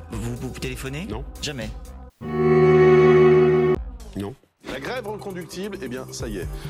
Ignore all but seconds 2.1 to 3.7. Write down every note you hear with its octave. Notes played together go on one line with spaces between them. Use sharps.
D#2 F#4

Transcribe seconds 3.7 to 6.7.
Non. La grève reconductible, eh bien, ça y est,